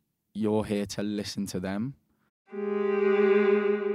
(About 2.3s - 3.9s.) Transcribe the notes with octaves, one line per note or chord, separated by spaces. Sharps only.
G#3 G4